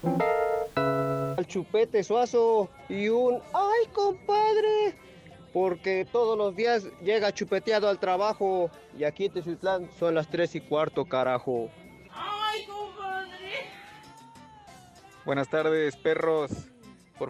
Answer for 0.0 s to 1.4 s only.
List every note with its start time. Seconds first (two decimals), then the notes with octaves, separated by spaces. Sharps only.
0.03 E3 F3 C4 C#4
0.20 A4 A#4 D#5 F5
0.77 C#3 B4 E5 E6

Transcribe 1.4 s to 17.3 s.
el chupete suazo y un ¡ay, compadre! Porque todos los días llega chupeteado al trabajo y aquí en Teziutlán son las tres y cuarto, carajo. ¡Ay, compadre! Buenas tardes, perros. Por